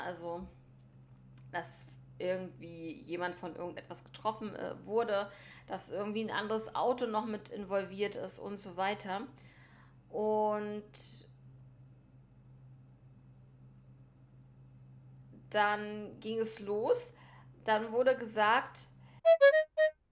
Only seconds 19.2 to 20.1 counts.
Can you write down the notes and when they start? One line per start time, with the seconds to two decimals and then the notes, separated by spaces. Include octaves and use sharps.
19.25 E5
19.40 C#5
19.52 D#5
19.77 D#5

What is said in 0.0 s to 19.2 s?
Also, dass irgendwie jemand von irgendetwas getroffen äh, wurde, dass irgendwie ein anderes Auto noch mit involviert ist und so weiter. Und dann ging es los dann wurde gesagt,